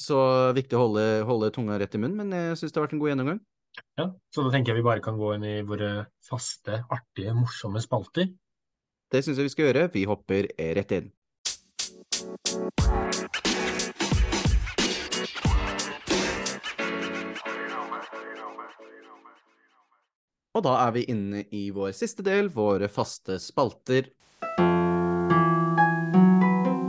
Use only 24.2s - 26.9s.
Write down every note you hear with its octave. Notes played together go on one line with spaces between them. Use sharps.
E5
F2
E3
G#5
F#3
B4
C4